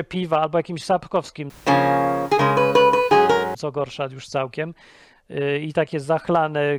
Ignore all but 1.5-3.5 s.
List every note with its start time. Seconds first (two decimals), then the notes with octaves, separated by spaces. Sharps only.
1.67 C#3 F3 A#3 C#4
2.31 G#4
2.39 C#3 G#3 C#4 A#4
2.57 B4
2.75 B4
2.93 B4
3.11 G#2 F#3 C#4 G#4
3.29 A#4